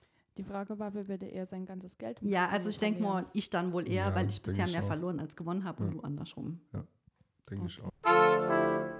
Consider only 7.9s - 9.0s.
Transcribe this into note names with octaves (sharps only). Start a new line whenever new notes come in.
D3 F3 A3 F4 A4
E4 G4